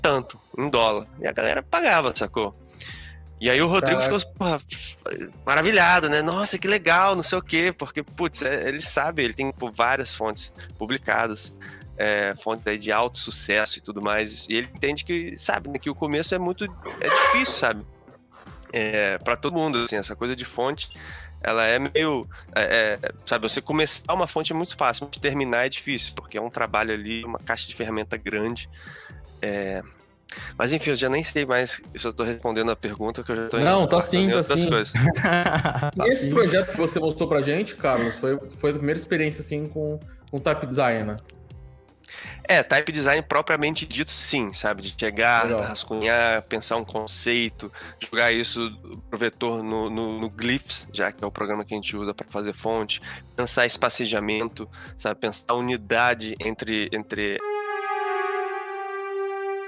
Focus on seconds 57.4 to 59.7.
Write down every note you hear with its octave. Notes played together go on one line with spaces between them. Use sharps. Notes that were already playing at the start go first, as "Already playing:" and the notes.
Already playing: G#4
G4
F#4
G4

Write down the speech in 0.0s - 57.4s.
tanto, em dólar. E a galera pagava, sacou? E aí o Rodrigo Caraca. ficou porra, maravilhado, né? Nossa, que legal, não sei o quê, porque, putz, é, ele sabe, ele tem pô, várias fontes publicadas, é, fontes de alto sucesso e tudo mais, e ele entende que, sabe, né, que o começo é muito, é difícil, sabe? É, para todo mundo, assim, essa coisa de fonte ela é meio. É, é, sabe, você começar uma fonte é muito fácil, mas terminar é difícil, porque é um trabalho ali, uma caixa de ferramenta grande. É... Mas enfim, eu já nem sei mais se eu tô respondendo a pergunta que eu já tô Não, tá sim, tá sim. Coisas. tá esse sim. projeto que você mostrou pra gente, Carlos, foi, foi a primeira experiência assim com, com type design, né? É, type design propriamente dito, sim, sabe? De chegar, Legal. rascunhar, pensar um conceito, jogar isso pro vetor no, no, no, Glyphs, já que é o programa que a gente usa para fazer fonte, pensar espacejamento, sabe? Pensar unidade entre, entre